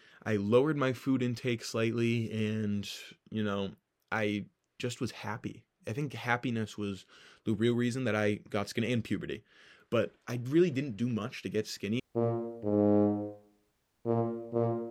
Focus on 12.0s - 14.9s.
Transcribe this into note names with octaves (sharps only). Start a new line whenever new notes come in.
A#2
G#2
A#2
A#2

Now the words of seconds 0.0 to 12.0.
I lowered my food intake slightly and, you know, I just was happy. I think happiness was the real reason that I got skinny and puberty. But I really didn't do much to get skinny.